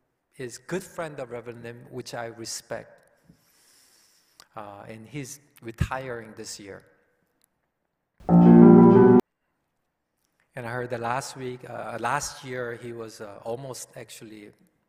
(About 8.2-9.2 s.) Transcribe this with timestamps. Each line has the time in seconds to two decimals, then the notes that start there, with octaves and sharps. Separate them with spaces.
8.29 A#1
8.45 A#2
8.62 G3
8.78 G3
8.95 B2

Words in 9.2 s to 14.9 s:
And I heard that last week, uh, last year, he was uh, almost actually